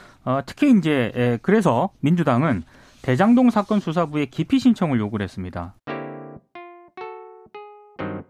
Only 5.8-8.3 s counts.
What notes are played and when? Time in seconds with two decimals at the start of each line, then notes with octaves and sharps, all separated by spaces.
5.87 D3 A#3 C4 E4 G4 C#5
6.55 F4
6.97 F#4 A4
7.55 G#4
7.99 G2 D#3 F#3 C4